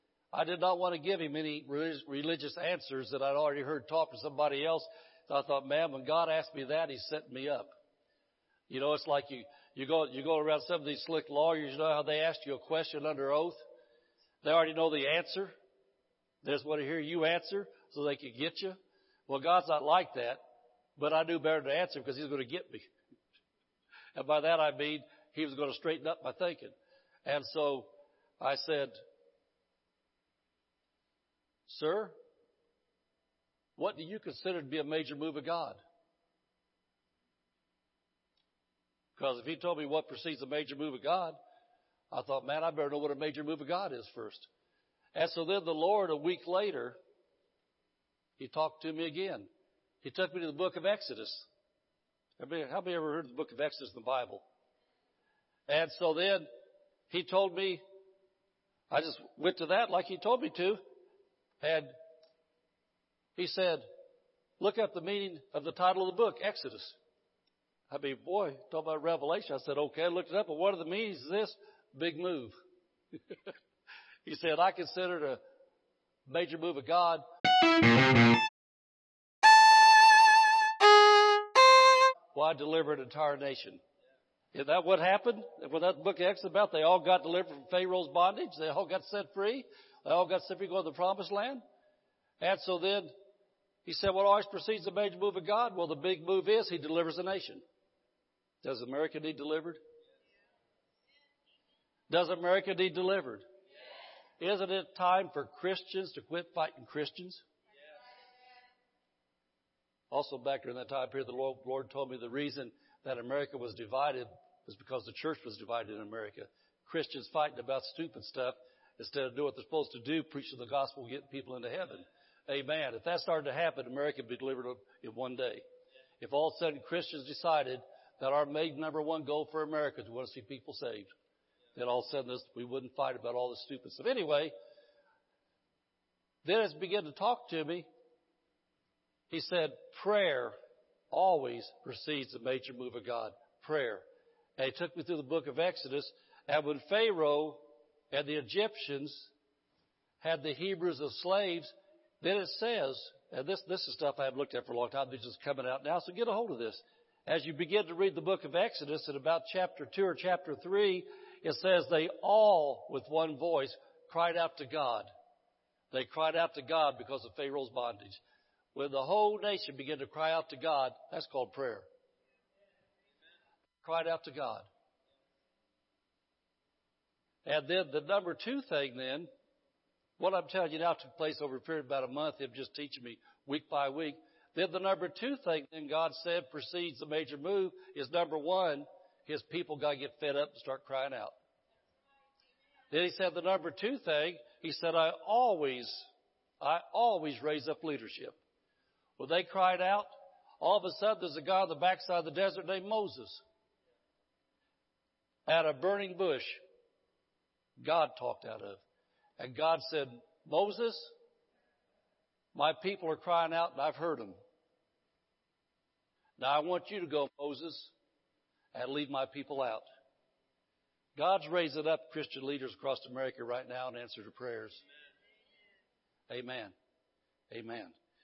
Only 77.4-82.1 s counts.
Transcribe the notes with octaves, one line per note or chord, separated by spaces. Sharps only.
F#5
E4
A#2
C3
A#2
A5
A5
G#4
C5